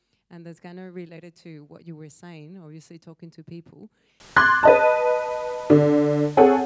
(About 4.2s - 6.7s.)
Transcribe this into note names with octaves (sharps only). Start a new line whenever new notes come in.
C6 D6 F#6 G#6 A6
B4 D#5 A5
D3
C4 G#4 A4 C#5 F#5